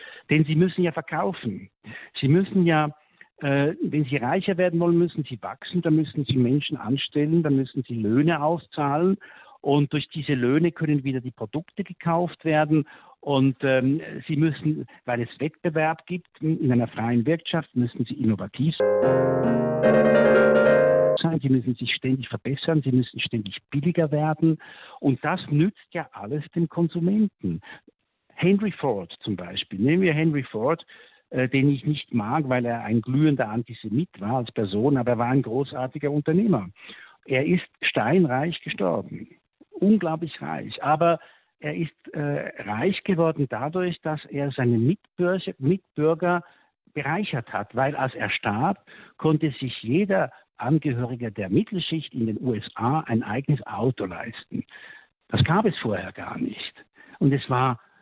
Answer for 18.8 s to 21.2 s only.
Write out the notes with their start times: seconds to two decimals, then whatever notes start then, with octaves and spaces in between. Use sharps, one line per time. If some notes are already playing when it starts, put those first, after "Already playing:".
Already playing: G2 G#4 C5
19.02 F2 C3 D#3
19.43 D#2 D#3
19.83 D2 D3 C5 D#5
19.93 C5 D#5
20.04 C5 D#5
20.14 A#4 D5
20.24 D2 D3 G#4 C5
20.34 G4 A#4
20.55 A#4 D5
20.65 F2 D3 C5 D#5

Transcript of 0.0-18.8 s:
Denn sie müssen ja verkaufen. Sie müssen ja wenn sie reicher werden wollen, müssen sie wachsen, dann müssen sie Menschen anstellen, dann müssen sie Löhne auszahlen und durch diese Löhne können wieder die Produkte gekauft werden. Und ähm, sie müssen, weil es Wettbewerb gibt in einer freien Wirtschaft, müssen sie innovativ